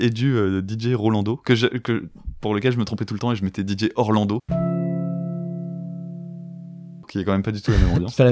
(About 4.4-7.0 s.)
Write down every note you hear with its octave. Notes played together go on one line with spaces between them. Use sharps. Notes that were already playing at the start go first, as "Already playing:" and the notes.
C#3 F3 E5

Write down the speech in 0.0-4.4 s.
et du euh, DJ Rolando, que je, que pour lequel je me trompais tout le temps et je mettais DJ Orlando,